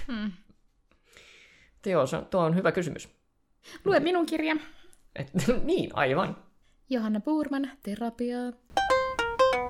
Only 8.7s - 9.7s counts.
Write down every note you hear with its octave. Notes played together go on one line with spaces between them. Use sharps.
G5
C5
A#4
C5
B3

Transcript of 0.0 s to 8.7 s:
Hmm. Joo, se, tuo on hyvä kysymys. Lue minun kirja. Et, niin, aivan. Johanna Puurman, Terapiaa.